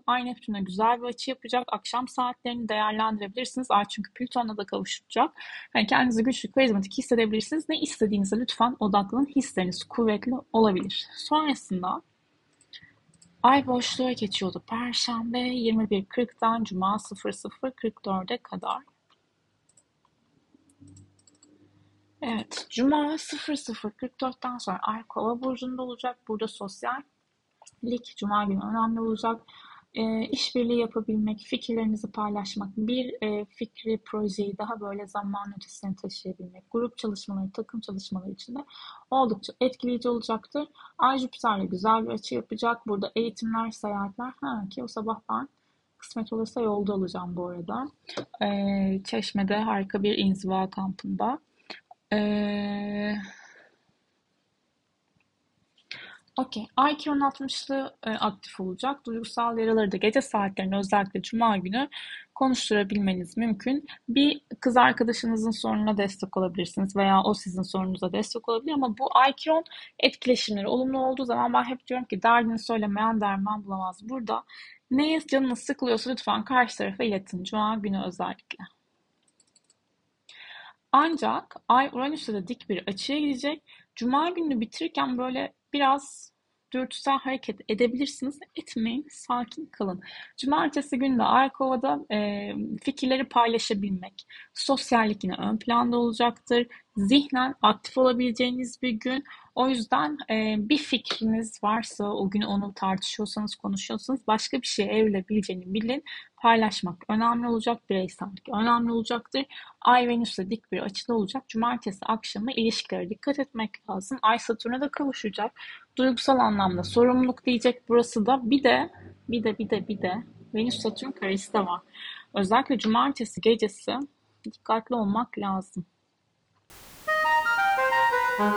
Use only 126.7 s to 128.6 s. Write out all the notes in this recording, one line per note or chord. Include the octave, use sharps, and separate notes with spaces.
D#5
A#5
F6
G5
C5
A#5
B4
G#3